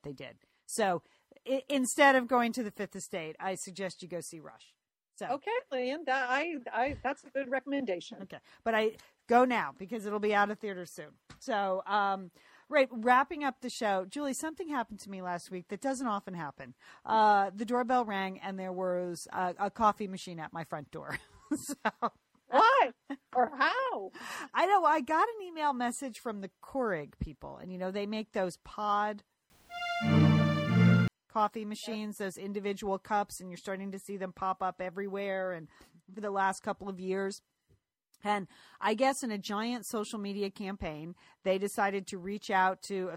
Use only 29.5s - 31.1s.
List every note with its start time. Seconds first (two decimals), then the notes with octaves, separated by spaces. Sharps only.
29.68 F5
29.99 G2 D#3 A3 D5
30.63 A#2 F3 A3 F5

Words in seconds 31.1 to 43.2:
coffee machines, those individual cups, and you're starting to see them pop up everywhere. And for the last couple of years. And I guess in a giant social media campaign, they decided to reach out to a